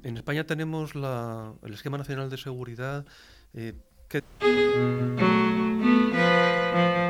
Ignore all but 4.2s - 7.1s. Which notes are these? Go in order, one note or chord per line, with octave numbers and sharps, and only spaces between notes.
B3 G#4
B2
F#3 A3
A3 B3
F3 B4
F3